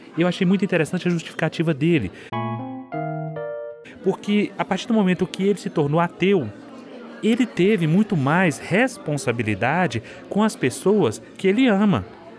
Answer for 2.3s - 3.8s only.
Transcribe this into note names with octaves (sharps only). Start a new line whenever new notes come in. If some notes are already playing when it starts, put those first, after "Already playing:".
A#2 A3 G#5 B5 C#6
C4
D#3 E5 F5
A#4 D5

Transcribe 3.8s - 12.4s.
porque a partir do momento que ele se tornou ateu, ele teve muito mais responsabilidade com as pessoas que ele ama.